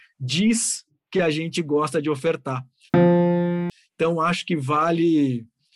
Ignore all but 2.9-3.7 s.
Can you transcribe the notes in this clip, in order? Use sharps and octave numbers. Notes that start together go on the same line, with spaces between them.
F3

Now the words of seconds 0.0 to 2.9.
diz que a gente gosta de ofertar.